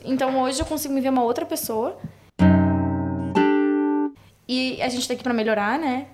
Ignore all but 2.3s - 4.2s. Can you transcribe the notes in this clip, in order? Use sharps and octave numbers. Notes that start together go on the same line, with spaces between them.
F#2 C3 D#4
D4 G4 A4 A5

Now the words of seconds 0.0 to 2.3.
Então hoje eu consigo me ver uma outra pessoa.